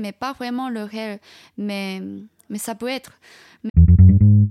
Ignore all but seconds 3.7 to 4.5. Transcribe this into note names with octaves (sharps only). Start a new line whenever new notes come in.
E2
F2
F#2
G2
G#2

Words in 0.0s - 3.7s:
mais pas vraiment le réel, mais, ça peut être.